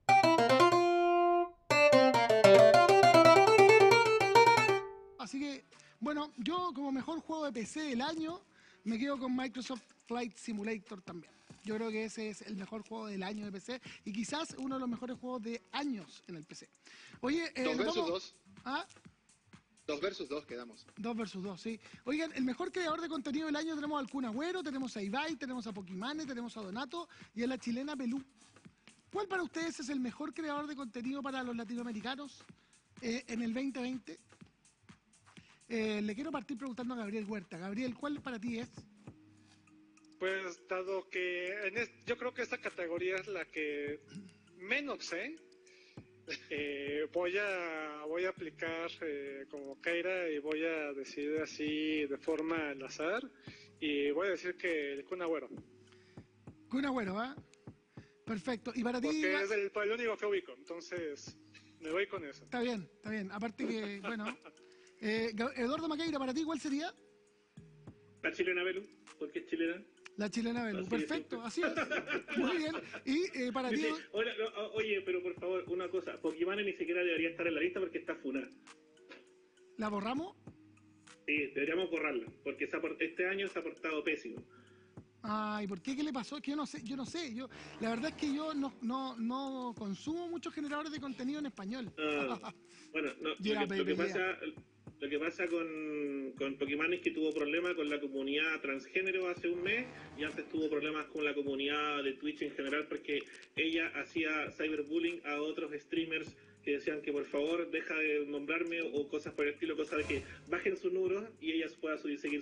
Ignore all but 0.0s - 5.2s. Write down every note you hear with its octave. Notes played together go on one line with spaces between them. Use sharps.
G4
E4
A#3
C4
F4
F4
D4
C4
A#3
A3
G3
A#3
A3
F4
G4
F4
E4
E4
G4
A4
G4
A4
G4
A#4
A4
G4
A#4
A#4
A4
G4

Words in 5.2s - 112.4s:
Así que, bueno, yo como mejor juego de PC del año, me quedo con Microsoft Flight Simulator también. Yo creo que ese es el mejor juego del año de PC y quizás uno de los mejores juegos de años en el PC. Oye, eh, Dos versus dos. Ah, Dos versus dos quedamos. Dos versus dos, sí. Oigan, el mejor creador de contenido del año tenemos al Kun Agüero, tenemos a Ibai, tenemos a Pokimane, tenemos a Donato y a la chilena Pelú. ¿Cuál para ustedes es el mejor creador de contenido para los latinoamericanos eh, en el 2020? Eh, le quiero partir preguntando a Gabriel Huerta. Gabriel, ¿cuál para ti es? Pues dado que en yo creo que esta categoría es la que menos sé, eh, voy a voy a aplicar eh, como Keira y voy a decidir así de forma al azar y voy a decir que el Kun Agüero, Kun Agüero, ¿ah? Perfecto. ¿Y para ti? porque es el, el único que ubico, entonces me voy con eso. Está bien, está bien. Aparte que, bueno. eh, Eduardo Maqueira, ¿para ti cuál sería? La chilena Belu, porque es chilena. La chilena Belú. Así Perfecto, así es. Muy bien. Y eh, para ti... Dice, "Hola, no, o- oye, pero por favor, una cosa. Pokémon ni siquiera debería estar en la lista porque está funada. ¿La borramos? Sí, deberíamos borrarla, porque este año se ha portado pésimo. Ay, ¿por qué? ¿Qué le pasó? Que yo no sé, yo no sé. Yo, la verdad es que yo no, no, no consumo muchos generadores de contenido en español. Ah, bueno, no, lo, que, lo que baby, pasa, lo que pasa con, con Pokémon es que tuvo problemas con la comunidad transgénero hace un mes y antes tuvo problemas con la comunidad de Twitch en general porque ella hacía cyberbullying a otros streamers que decían que por favor deja de nombrarme o cosas por el estilo, cosas de que bajen sus números y ella pueda subir- seguir